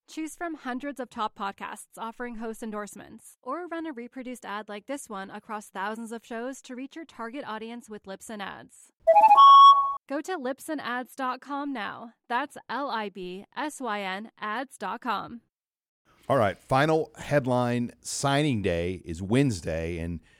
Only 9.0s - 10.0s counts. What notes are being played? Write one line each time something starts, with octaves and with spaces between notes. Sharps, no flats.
E5
G#5
A5
G#5
C#6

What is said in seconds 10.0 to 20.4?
Go to libsynads.com now. That's L I B S Y N ads.com. All right, final headline signing day is Wednesday, and